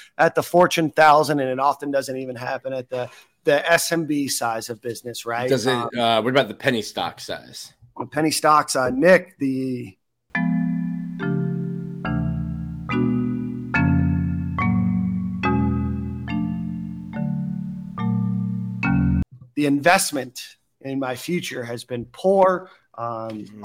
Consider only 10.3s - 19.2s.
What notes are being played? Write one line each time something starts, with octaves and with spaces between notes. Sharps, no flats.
F3 G#3 B3
C#3 F3 A3 D4 G4
D2 C3 E3 A3 D4
B2 G#3 B3 D4 F#4
F2 C#3 F3 A#3 C#4
A2 F#3 A#3
E2 B2 G#3 C#4 F#4
F3 A3 D4
D3 F#3 A3
A#2 F#3 A3
D#2 C#3 F#3 A#3 C#4